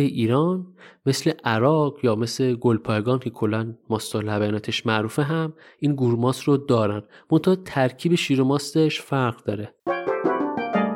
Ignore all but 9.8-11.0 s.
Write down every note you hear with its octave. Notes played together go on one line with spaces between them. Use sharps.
F4 C#5 G5
G4 A4 C5
C4 E4 F#4 G4 B4
D4
A#3 G5
G3 A3 G#4 D5 D#5 F5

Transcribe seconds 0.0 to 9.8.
ایران مثل اراک یا مثل گلپایگان که کلا ماست لبناتش معروفه هم این گورماست رو دارن. منتها ترکیب شیر ماستش فرق داره.